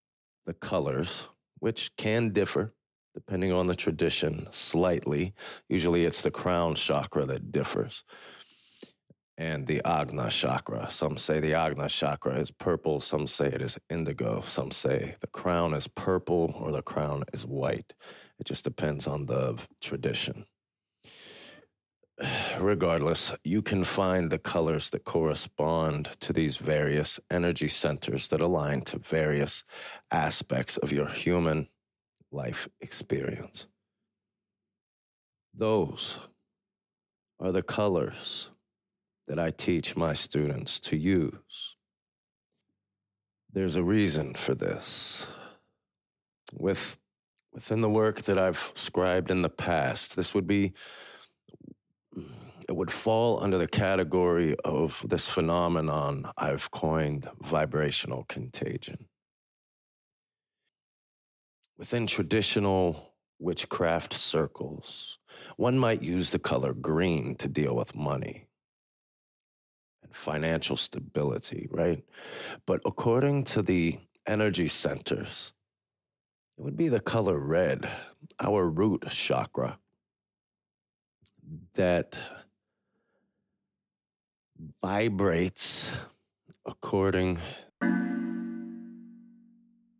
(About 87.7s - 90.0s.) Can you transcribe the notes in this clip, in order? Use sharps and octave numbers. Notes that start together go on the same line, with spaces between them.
F#3 A#3 C4 C#4 E4